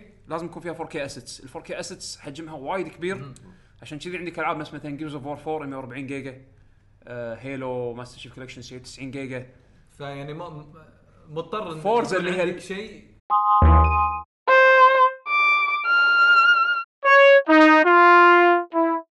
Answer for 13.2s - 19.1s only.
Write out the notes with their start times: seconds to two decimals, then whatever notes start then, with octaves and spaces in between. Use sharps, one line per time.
13.30 G#5 C6 D#6
13.62 D#2 E3
13.84 D#7
14.48 C5
15.28 D6
15.86 F6
17.05 C#5
17.46 D#4
17.84 F4
18.73 E4